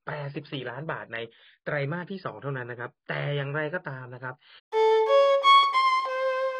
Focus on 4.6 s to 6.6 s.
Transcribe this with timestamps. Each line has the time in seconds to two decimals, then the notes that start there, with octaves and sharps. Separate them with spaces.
4.74 A4
5.08 C#5
5.44 C#6
5.74 C6
6.08 C5